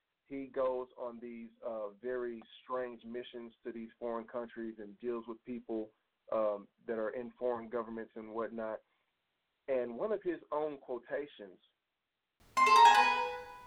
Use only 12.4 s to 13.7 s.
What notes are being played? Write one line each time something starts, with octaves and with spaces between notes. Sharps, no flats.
C6
A4
A#5
G#5
B4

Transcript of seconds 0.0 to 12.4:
He goes on these uh, very strange missions to these foreign countries and deals with people um, that are in foreign governments and whatnot. And one of his own quotations